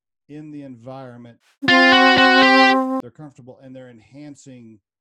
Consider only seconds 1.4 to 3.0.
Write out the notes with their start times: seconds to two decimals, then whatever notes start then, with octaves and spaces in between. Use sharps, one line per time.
1.63 C#4
1.68 C4 F4
1.93 F#4
2.18 F#4
2.43 G4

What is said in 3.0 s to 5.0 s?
They're comfortable and they're enhancing